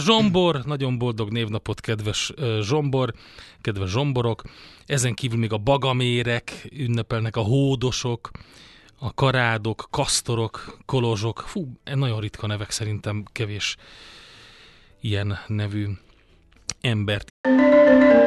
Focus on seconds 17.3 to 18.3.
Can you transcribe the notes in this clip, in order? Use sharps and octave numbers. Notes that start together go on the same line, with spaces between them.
C4 C5
D4 D5
D4 D5
C4 C5
D4 D5
A#3 A#4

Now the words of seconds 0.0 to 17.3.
Zsombor, nagyon boldog névnapot, kedves Zsombor, kedves Zsomborok. Ezen kívül még a bagamérek ünnepelnek, a hódosok, a karádok, kasztorok, kolozsok. Fú, nagyon ritka nevek szerintem, kevés ilyen nevű embert